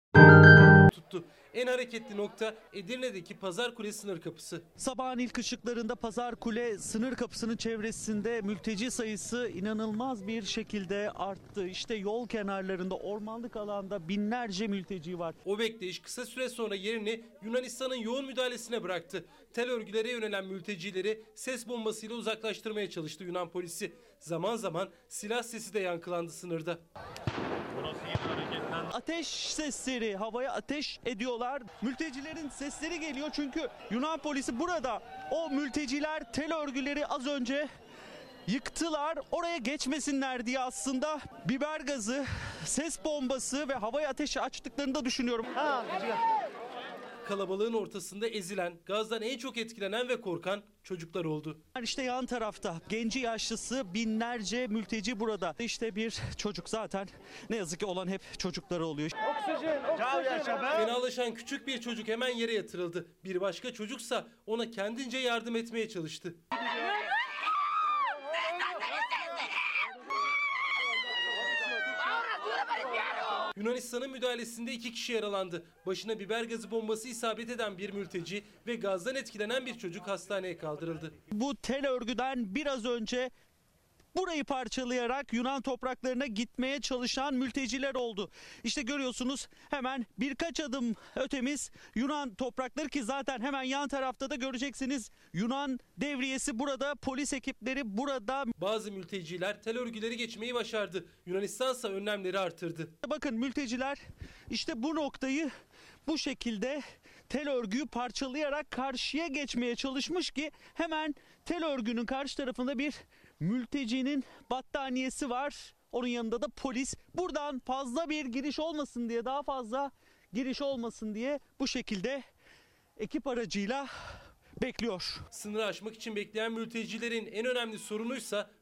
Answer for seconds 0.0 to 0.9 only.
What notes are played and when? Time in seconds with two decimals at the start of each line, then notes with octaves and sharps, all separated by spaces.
0.14 G2 D#3 G#3 G6
0.29 F6
0.43 G6
0.57 G2 G3 G6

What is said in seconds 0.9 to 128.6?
tuttu. En hareketli nokta Edirne'deki Pazar Kule sınır kapısı. Sabahın ilk ışıklarında Pazar Kule sınır kapısının çevresinde mülteci sayısı inanılmaz bir şekilde arttı. İşte yol kenarlarında ormanlık alanda binlerce mülteci var. O bekleyiş kısa süre sonra yerini Yunanistan'ın yoğun müdahalesine bıraktı. Tel örgülere yönelen mültecileri ses bombasıyla uzaklaştırmaya çalıştı Yunan polisi. Zaman zaman silah sesi de yankılandı sınırda. Burası yine hareketlendi. Ateş sesleri havaya ateş ediyorlar. Mültecilerin sesleri geliyor çünkü Yunan polisi burada. O mülteciler tel örgüleri az önce yıktılar. Oraya geçmesinler diye aslında biber gazı, ses bombası ve havaya ateş açtıklarını da düşünüyorum. Kalabalığın ortasında ezilen, gazdan en çok etkilenen ve korkan çocuklar oldu. İşte yan tarafta genci yaşlısı binlerce mülteci burada. İşte bir çocuk zaten ne yazık ki olan hep çocukları oluyor. Fenalaşan küçük bir çocuk hemen yere yatırıldı. Bir başka çocuksa ona kendince yardım etmeye çalıştı. Yunanistan'ın müdahalesinde iki kişi yaralandı. Başına biber gazı bombası isabet eden bir mülteci ve gazdan etkilenen bir çocuk hastaneye kaldırıldı. Bu tel örgüden biraz önce burayı parçalayarak Yunan topraklarına gitmeye çalışan mülteciler oldu. İşte görüyorsunuz hemen birkaç adım ötemiz Yunan toprakları ki zaten hemen yan tarafta da göreceksiniz Yunan devriyesi burada, polis ekipleri burada. Bazı mülteciler tel örgüleri geçmeyi başardı. Yunanistan ise önlemleri artırdı. Bakın mülteciler işte bu noktayı bu şekilde tel örgüyü parçalayarak karşıya geçmeye çalışmış ki hemen tel örgünün karşı tarafında bir mültecinin battaniyesi var. Onun yanında da polis. Buradan fazla bir giriş olmasın diye daha fazla giriş olmasın diye bu şekilde ekip aracıyla bekliyor. Sınırı aşmak için bekleyen mültecilerin en önemli sorunuysa